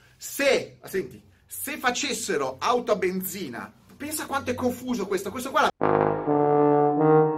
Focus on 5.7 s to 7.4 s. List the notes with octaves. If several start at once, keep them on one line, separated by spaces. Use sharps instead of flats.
G#1
D3
D#3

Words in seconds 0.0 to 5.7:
Se, senti, se facessero auto a benzina, pensa quanto è confuso questo, questo qua la